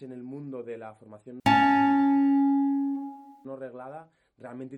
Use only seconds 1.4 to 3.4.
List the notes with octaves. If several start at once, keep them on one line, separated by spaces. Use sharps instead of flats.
C#4 A5